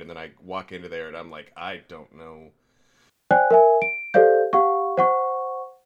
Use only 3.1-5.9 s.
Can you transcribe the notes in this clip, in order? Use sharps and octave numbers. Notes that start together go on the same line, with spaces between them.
C5 D5 G5 G#5 F#6
A#4 E5 G#5
D7
G4 A4 C5 D5 F5 G6
G4 F5 F#5 C#6
C5 F#5 C#6